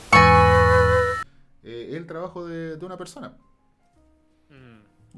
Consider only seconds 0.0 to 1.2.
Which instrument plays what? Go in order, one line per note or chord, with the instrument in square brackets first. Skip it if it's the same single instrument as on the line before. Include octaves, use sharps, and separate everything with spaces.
[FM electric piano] E2 G#2 [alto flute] B4 [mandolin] G#5 C#6 [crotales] E6 A6 A#6